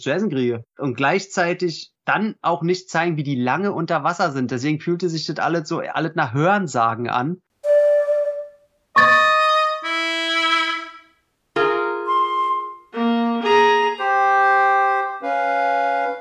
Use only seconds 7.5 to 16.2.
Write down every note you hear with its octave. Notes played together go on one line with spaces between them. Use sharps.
D5
D#5 C#6 A6
E4
F4 G#4 A#4
C6
A#3
G#4 A#5
G4 C5
C#4 B4 F5